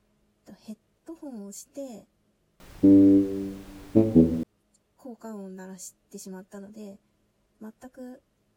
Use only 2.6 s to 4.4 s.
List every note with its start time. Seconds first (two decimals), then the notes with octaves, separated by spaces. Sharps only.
2.83 G2
3.96 A2
4.15 E2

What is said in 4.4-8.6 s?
効果音を鳴らしてしまったので、全く、